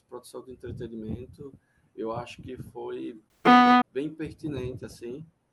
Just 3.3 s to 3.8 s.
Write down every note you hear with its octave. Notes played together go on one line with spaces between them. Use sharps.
B3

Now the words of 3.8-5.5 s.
bem pertinente assim,